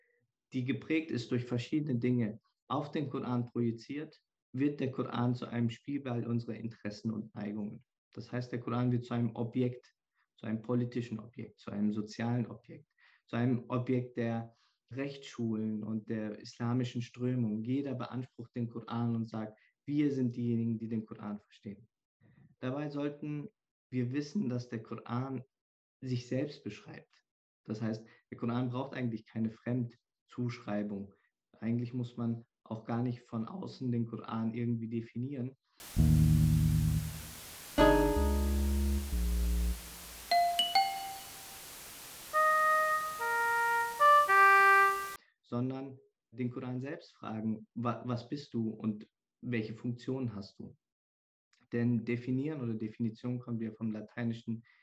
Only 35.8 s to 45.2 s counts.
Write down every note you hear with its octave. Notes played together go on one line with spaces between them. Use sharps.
A1 D#2
G1 D4 D#4 G#4
C#2
A#1
F5
F#7
G5
D#5
A#4
D5
G4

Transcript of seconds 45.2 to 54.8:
sondern den Koran selbst fragen, was bist du und welche Funktion hast du? Denn definieren oder Definition kommt ja vom lateinischen